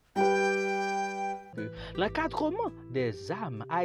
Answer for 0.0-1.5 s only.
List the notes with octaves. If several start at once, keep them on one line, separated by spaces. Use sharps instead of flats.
G3 G4 B4 G5